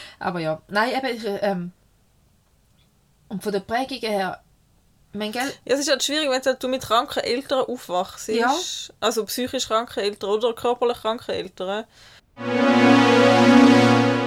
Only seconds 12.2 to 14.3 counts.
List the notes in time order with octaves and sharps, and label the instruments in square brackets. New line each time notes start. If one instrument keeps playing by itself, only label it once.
[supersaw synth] A#2 B3 C#4